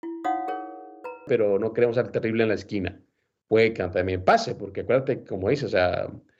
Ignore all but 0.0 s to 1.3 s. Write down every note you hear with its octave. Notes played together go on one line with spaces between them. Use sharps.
E4
D#4 F#4 C#5 F5 F#5 D#6
G#4 A#4 C#5
B4 A#5